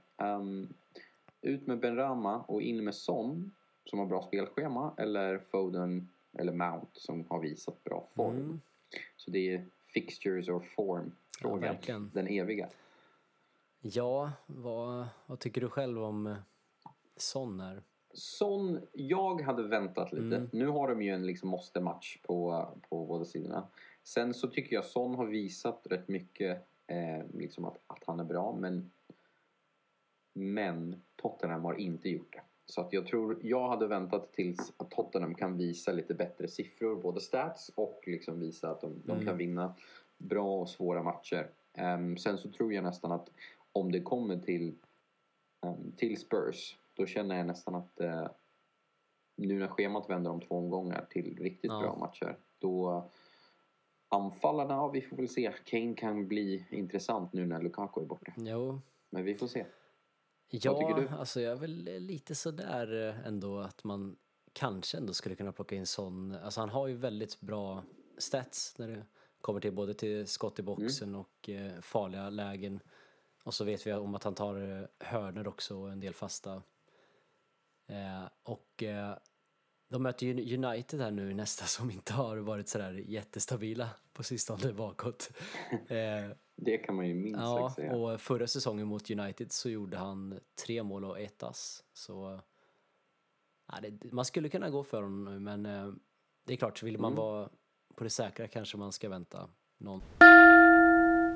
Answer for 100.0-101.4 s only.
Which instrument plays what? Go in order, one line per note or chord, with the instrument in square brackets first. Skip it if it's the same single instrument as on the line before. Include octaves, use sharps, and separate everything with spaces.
[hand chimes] E4 F5 F6 A6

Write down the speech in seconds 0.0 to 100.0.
Um, ut med Benrama och in med Son som har bra spelschema eller Foden eller Mount som har visat bra form. Mm. Så det är fixtures or form frågan. verkligen. den eviga. Ja, vad, vad tycker du själv om Son här? Son, jag hade väntat lite. Mm. Nu har de ju en liksom måste-match på, på båda sidorna. Sen så tycker jag Son har visat rätt mycket eh, liksom att, att han är bra. Men, men Tottenham har inte gjort det. Så att jag tror, jag hade väntat tills att Tottenham kan visa lite bättre siffror, både stats och liksom visa att de, de Mm. kan vinna bra och svåra matcher. Ehm, sen så tror jag nästan att om det kommer till, ehm, till Spurs, då känner jag nästan att eh, nu när schemat vänder om två omgångar till riktigt Ja. bra matcher, då anfallarna, ja vi får väl se. Kane kan bli intressant nu när Lukaku är borta. Jo, Men vi får se. Ja, tycker du? alltså jag är väl lite sådär eh, ändå att man kanske ändå skulle kunna plocka in sån. Alltså han har ju väldigt bra stats när det kommer till både till skott i boxen Mm. och eh, farliga lägen. Och så vet vi om att han tar eh, hörnor också och en del fasta. Eh, och eh, de möter United här nu nästa som inte har varit sådär jättestabila på sistone bakåt. Eh, Det kan man ju minst Ja, sagt säga. och förra säsongen mot United så gjorde han tre mål och ett ass. Så Ja, det, man skulle kunna gå för honom nu, men eh, det är klart, vill man Mm. vara på det säkra kanske man ska vänta någon